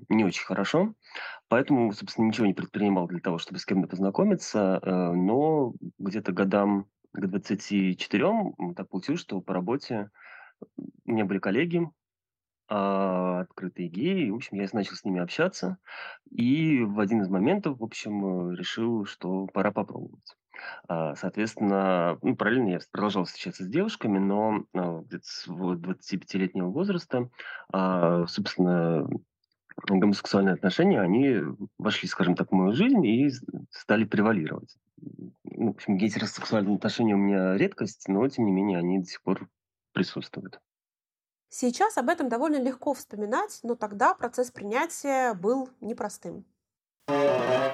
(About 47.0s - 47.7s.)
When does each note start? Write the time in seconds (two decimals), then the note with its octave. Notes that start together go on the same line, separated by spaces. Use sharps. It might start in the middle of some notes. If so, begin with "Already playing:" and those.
47.08 C#3
47.27 B2
47.38 A#2
47.47 B2
47.57 C3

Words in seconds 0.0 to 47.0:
не очень хорошо. Поэтому, собственно, ничего не предпринимал для того, чтобы с кем-то познакомиться. Э, но где-то годам к 24 так получилось, что по работе у меня были коллеги, а, открытые геи. В общем, я начал с ними общаться. И в один из моментов, в общем, решил, что пора попробовать. А, соответственно, ну, параллельно я продолжал встречаться с девушками, но а, с 25-летнего возраста, собственно, гомосексуальные отношения, они вошли, скажем так, в мою жизнь и стали превалировать. В общем, гетеросексуальные отношения у меня редкость, но, тем не менее, они до сих пор присутствуют. Сейчас об этом довольно легко вспоминать, но тогда процесс принятия был непростым.